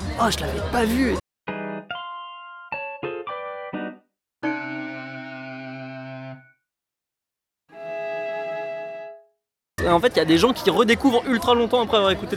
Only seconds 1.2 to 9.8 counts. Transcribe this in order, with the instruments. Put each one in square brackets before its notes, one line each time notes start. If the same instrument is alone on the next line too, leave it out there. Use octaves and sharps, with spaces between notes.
[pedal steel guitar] E3 G3 D#4 G#4 B4
F5 C6
C#5 A5
F4 G#4 A4 C5
B4 D5 G5 B5 D6
G3 B3 D4 D#4 F#4
[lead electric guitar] C3 [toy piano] C#4 D#4 D5 [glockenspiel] F#6 C#7 D7
[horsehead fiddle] G#4 E5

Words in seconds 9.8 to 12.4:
Et en fait, il y a des gens qui redécouvrent ultra longtemps après avoir écouté